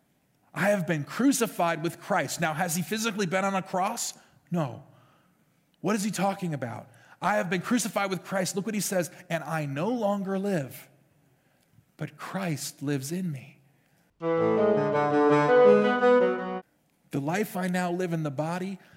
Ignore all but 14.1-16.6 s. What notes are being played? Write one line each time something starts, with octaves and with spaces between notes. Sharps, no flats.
E3
A2
G#3
D3
D3
D3
D3
B3
G#3
B3
B3
F#3
F#3